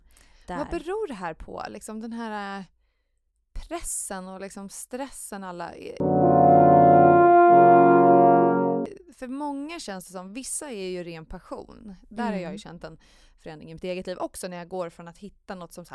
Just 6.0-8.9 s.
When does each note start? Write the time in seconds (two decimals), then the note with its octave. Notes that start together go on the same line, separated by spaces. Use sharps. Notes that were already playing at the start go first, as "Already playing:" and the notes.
Already playing: F#2 D3 F#3 B3
6.23 F4
7.47 C#3 F#3 A#3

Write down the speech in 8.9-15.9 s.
För många känns det som, vissa är ju ren passion. Där har jag ju Mm. känt en förändring i mitt eget liv också när jag går från att hitta något som så